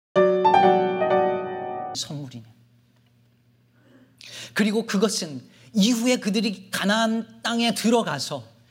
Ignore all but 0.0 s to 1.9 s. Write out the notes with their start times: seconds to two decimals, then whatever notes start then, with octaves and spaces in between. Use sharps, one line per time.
0.16 F#3 D5
0.45 A5
0.54 G5
0.63 F#3 D5 F#5
1.01 D#5
1.10 F#3 D5 F#5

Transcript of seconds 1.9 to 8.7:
선물이냐? 그리고 그것은 이후에 그들이 가나안 땅에 들어가서